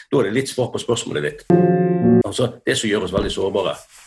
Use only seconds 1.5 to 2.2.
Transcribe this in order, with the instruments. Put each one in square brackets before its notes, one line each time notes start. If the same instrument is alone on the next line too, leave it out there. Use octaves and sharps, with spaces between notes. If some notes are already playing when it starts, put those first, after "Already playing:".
Already playing: [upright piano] D#3 F#3 C#4 F4 G#4 [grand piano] F3
[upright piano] A#2 F#3 A#3